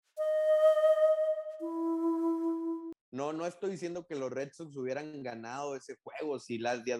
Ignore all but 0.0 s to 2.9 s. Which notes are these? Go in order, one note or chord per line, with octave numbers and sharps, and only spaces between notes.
D#5
E4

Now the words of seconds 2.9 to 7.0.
no, no estoy diciendo que los Red Sox hubieran ganado ese juego si las días